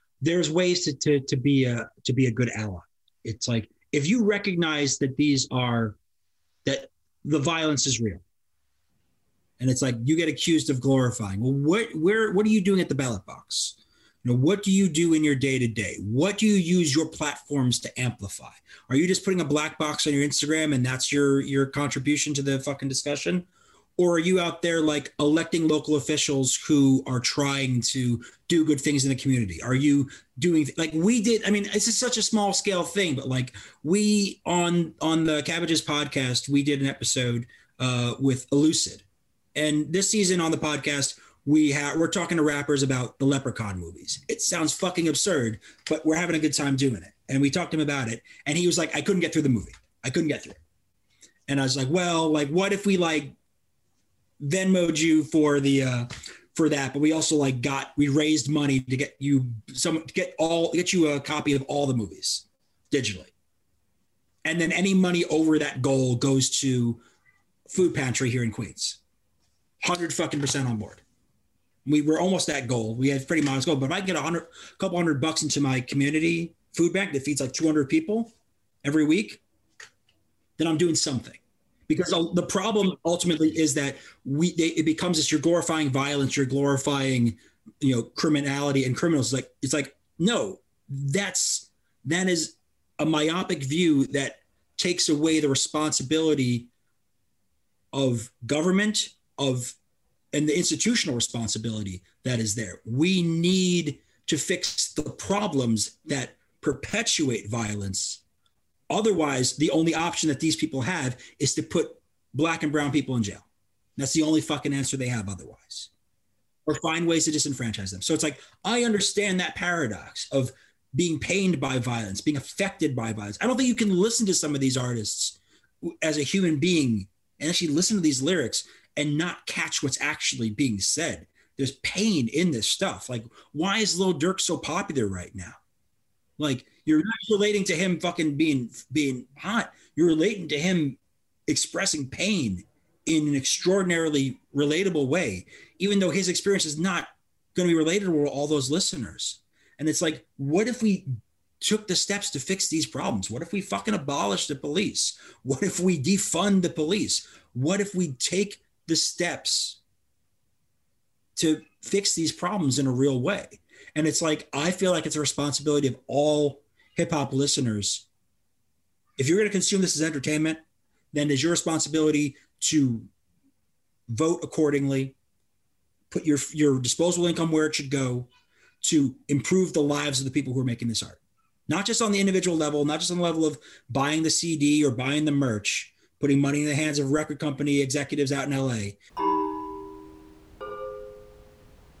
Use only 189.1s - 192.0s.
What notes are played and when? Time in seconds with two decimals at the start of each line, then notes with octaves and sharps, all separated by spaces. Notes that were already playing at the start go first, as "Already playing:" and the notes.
189.17 D#4 G4 A#5 B5
190.61 G#4 C5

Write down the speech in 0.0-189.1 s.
there's ways to to to be a to be a good ally. It's like if you recognize that these are that the violence is real, and it's like you get accused of glorifying. Well, what where what are you doing at the ballot box? You know, what do you do in your day to day? What do you use your platforms to amplify? Are you just putting a black box on your Instagram and that's your your contribution to the fucking discussion? Or are you out there like electing local officials who are trying to do good things in the community? Are you doing like we did? I mean, this is such a small scale thing, but like we on on the Cabbages podcast, we did an episode uh, with Elucid, and this season on the podcast, we have we're talking to rappers about the Leprechaun movies. It sounds fucking absurd, but we're having a good time doing it. And we talked to him about it, and he was like, "I couldn't get through the movie. I couldn't get through it." And I was like, "Well, like, what if we like Venmoed you for the uh, for that, but we also like got we raised money to get you some get all get you a copy of all the movies digitally. And then any money over that goal goes to food pantry here in Queens. 100 fucking percent on board. We were almost at goal. We had pretty modest goal, but if I get a hundred, couple hundred bucks into my community food bank that feeds like 200 people every week, then I'm doing something. Because the problem ultimately is that we they, it becomes this you're glorifying violence, you're glorifying you know criminality and criminals. Like it's like no, that's that is a myopic view that takes away the responsibility of government of and the institutional responsibility that is there. We need to fix the problems that perpetuate violence Otherwise, the only option that these people have is to put black and brown people in jail. That's the only fucking answer they have otherwise. Or find ways to disenfranchise them. So it's like, I understand that paradox of being pained by violence, being affected by violence. I don't think you can listen to some of these artists as a human being and actually listen to these lyrics and not catch what's actually being said. There's pain in this stuff. Like, why is Lil Durk so popular right now? Like, you're not relating to him fucking being being hot. You're relating to him expressing pain in an extraordinarily relatable way, even though his experience is not going to be relatable to all those listeners. And it's like, what if we took the steps to fix these problems? What if we fucking abolish the police? What if we defund the police? What if we take the steps to fix these problems in a real way? And it's like, I feel like it's a responsibility of all hip hop listeners, if you're going to consume this as entertainment, then it's your responsibility to vote accordingly, put your your disposable income where it should go to improve the lives of the people who are making this art. Not just on the individual level, not just on the level of buying the CD or buying the merch, putting money in the hands of record company executives out in LA.